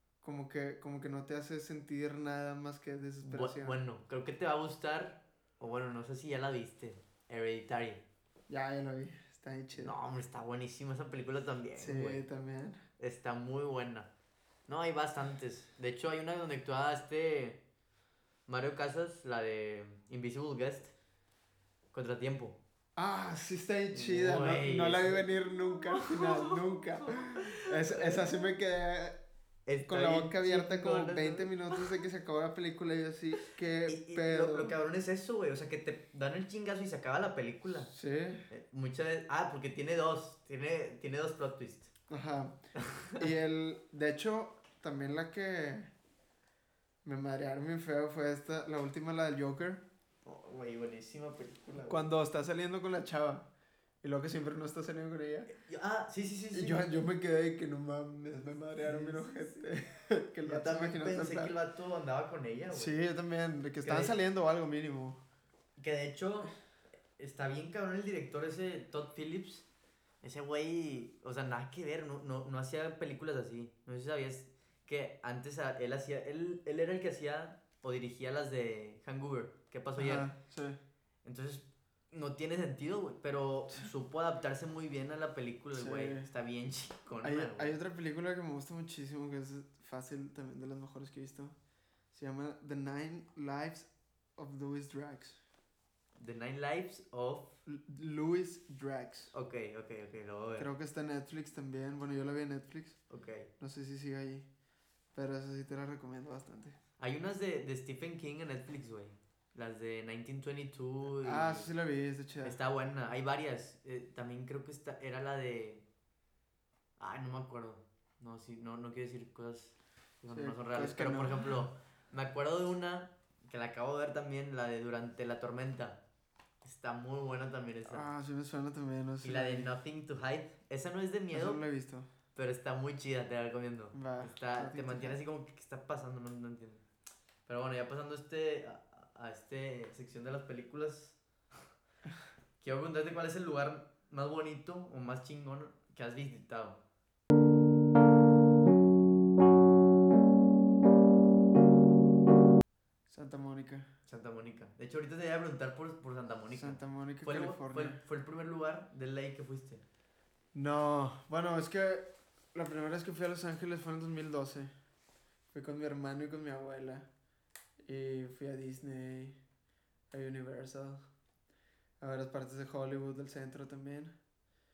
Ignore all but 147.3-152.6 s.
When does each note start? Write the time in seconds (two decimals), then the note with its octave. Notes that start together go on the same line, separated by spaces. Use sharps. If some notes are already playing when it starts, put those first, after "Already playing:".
Already playing: D3 A#3 D4 A#4
147.95 D3 A#3 D4 A#4
148.66 F#3 C#4 F#4
149.38 F#3 C#4 F#4
150.10 G3 A#3 C#4
150.83 G3 A#3 C#4
151.55 D3 G3 A#3 C#4 F#4
152.27 D3 G3 A#3 C#4 F#4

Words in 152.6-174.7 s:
Santa Mónica. Santa Mónica. De hecho, ahorita te voy a preguntar por, por Santa Mónica. Santa Mónica, ¿Fue el, California. fue, el, fue el primer lugar del ley que fuiste? No, bueno, es que la primera vez que fui a Los Ángeles fue en el 2012. Fui con mi hermano y con mi abuela. Y fui a Disney, a Universal, a varias partes de Hollywood, del centro también.